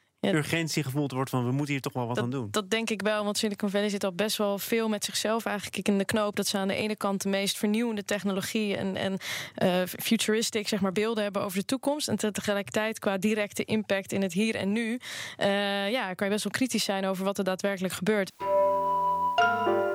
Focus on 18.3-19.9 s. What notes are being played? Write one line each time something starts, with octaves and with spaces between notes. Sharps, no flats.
F2 G3 B5
G#2 A3 A#3 F5 F6
F4 G4 D5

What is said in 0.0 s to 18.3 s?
Urgentie gevoeld wordt van we moeten hier toch wel wat dat, aan doen. Dat denk ik wel, want Silicon Valley zit al best wel veel met zichzelf eigenlijk in de knoop. Dat ze aan de ene kant de meest vernieuwende technologie en, en uh, futuristic zeg maar, beelden hebben over de toekomst. En tegelijkertijd qua directe impact in het hier en nu. Uh, ja, kan je best wel kritisch zijn over wat er daadwerkelijk gebeurt.